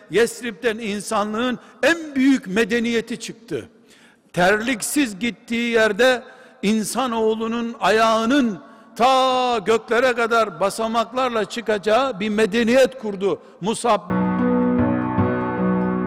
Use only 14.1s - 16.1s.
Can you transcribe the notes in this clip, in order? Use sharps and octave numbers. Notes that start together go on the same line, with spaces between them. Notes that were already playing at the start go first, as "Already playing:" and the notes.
Already playing: B1 B2 F#3
B3
B1
B2
F#3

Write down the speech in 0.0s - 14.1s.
Yesrib'den insanlığın en büyük medeniyeti çıktı. Terliksiz gittiği yerde insanoğlunun ayağının ta göklere kadar basamaklarla çıkacağı bir medeniyet kurdu. Musab